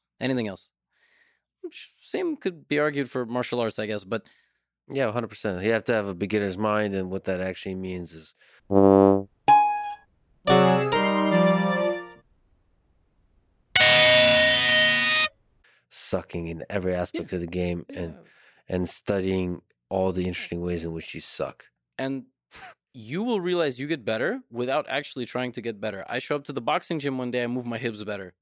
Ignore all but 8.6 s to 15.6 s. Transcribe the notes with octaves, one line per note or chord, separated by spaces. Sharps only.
G2
G#5
C3 F#3 F#4 G#4 D5 E6
G3 D#4 A#4 C6 C7
F3 D5 A6
D#5 F#5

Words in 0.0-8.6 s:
Anything else. Same could be argued for martial arts, I guess, but Yeah, hundred percent. You have to have a beginner's mind, and what that actually means is